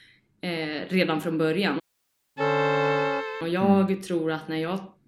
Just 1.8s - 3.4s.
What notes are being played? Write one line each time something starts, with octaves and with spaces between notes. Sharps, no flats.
D3 C#4 A4 C5